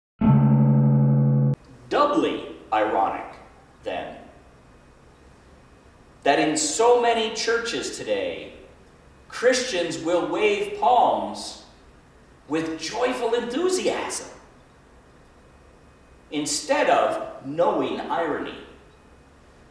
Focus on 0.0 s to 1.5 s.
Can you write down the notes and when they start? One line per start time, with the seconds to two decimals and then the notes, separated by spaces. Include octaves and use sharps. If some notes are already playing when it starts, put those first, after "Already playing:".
0.21 C#3 G#3 A3